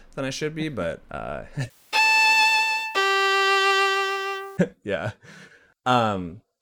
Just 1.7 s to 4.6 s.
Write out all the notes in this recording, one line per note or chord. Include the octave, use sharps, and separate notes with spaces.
A5
G4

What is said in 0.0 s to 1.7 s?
than I should be, but uh,